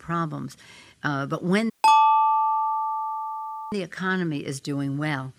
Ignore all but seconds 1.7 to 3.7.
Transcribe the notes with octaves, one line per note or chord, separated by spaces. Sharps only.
A5 D6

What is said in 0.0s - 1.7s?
problems. Uh, but when